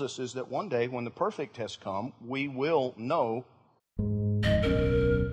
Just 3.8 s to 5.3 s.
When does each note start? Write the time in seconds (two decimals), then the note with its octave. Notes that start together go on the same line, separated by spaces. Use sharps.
3.99 G#2 G#3
4.43 D1 F2 G#2 D#5
4.63 D1 B1 C#4 A#4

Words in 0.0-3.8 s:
us is that one day when the perfect has come, we will know